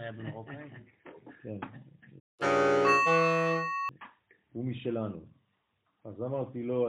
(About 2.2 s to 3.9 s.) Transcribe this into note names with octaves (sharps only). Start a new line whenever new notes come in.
G2 A#2 C#3
C#6 A#6 E7
E3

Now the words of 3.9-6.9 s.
הוא משלנו. אז אמרתי לו,